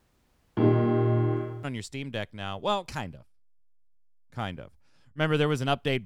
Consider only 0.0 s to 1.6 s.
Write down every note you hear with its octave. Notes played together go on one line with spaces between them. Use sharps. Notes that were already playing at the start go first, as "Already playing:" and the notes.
A#2 D#3 G4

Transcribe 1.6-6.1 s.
on your Steam Deck now. Well, kind of. Kind of. Remember, there was an update